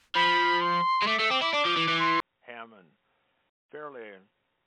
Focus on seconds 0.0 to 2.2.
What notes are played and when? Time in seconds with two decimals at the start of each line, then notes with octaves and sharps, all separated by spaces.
0.15 F3 B5
0.61 C6
1.02 G#3
1.07 A3 D6
1.19 A3 E6
1.30 C4 D6
1.41 E4 D6
1.53 D4 D6
1.65 F3
1.76 E3
1.88 E3
1.99 C6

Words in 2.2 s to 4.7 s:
hem and fairly